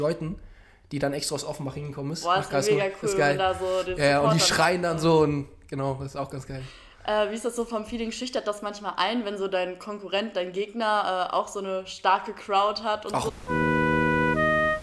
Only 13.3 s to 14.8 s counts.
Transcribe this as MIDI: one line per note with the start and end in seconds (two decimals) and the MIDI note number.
13.50 14.68 39
13.50 14.33 71
14.36 14.75 75